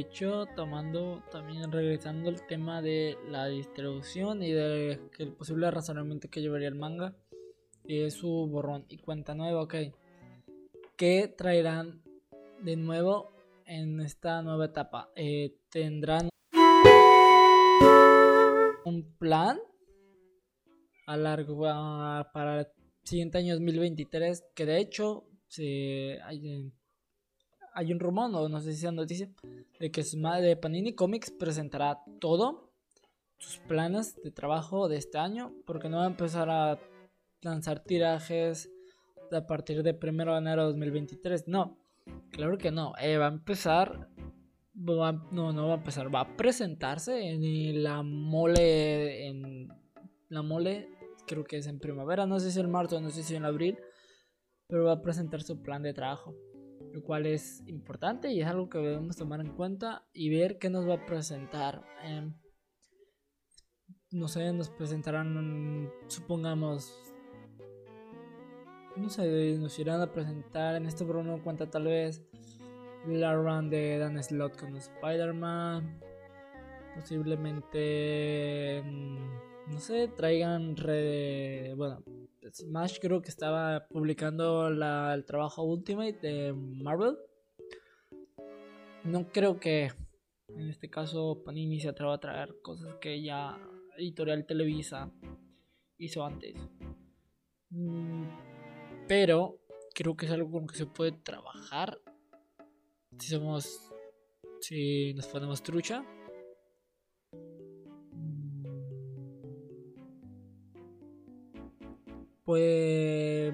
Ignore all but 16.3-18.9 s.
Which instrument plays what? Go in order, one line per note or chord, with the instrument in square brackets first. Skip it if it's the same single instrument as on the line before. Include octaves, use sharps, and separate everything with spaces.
[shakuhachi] E4 [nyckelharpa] F#4 B5
[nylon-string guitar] G#4 B4 [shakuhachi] F#5
[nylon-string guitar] C#4 [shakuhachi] A4